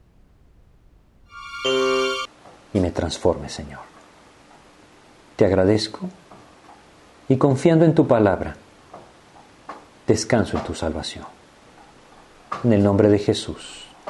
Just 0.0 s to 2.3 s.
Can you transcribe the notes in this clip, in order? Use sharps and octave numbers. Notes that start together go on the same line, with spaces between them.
C#6 D6 F6
C3 F7 G7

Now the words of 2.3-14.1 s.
y me transforme, Señor. Te agradezco y confiando en tu palabra, descanso en tu salvación. En el nombre de Jesús